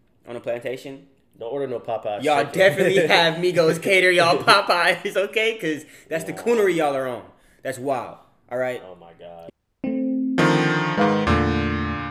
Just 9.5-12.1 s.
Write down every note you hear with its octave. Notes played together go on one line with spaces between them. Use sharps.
A3 C4
D3 D#3 F3
G#2 D#3 G#3 B4 F5
E2 A#2 D3 A3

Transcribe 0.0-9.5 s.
on a plantation? Don't order no Popeyes. Y'all chicken. definitely have Migos cater y'all Popeyes, okay? Because that's the coonery y'all are on. That's wild. All right? oh my god.